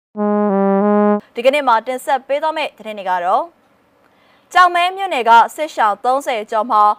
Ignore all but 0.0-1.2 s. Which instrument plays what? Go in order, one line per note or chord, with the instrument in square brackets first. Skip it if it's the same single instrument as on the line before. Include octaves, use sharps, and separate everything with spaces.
[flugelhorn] G#3
G3
G#3